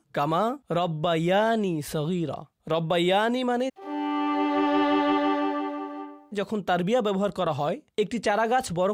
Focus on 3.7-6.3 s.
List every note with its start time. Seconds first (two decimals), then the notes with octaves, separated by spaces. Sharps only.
3.82 D4 G4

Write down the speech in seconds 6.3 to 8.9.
যখন তারবিয়া ব্যবহার করা হয়, একটি চারা গাছ বড়